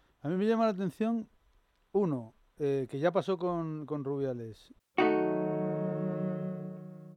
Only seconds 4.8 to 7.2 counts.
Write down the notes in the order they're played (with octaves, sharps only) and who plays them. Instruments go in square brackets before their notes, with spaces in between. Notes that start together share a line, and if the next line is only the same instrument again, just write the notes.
[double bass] D#3 F#3 [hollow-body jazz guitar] A3 D#4 F#4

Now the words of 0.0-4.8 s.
A mí me llama la atención, uno, eh, que ya pasó con, con Rubiales.